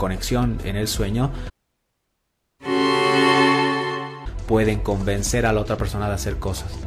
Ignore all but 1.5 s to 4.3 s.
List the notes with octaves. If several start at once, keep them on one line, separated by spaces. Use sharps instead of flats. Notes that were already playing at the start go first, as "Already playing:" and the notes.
C#3 C#4 F#4 G4 A4 C6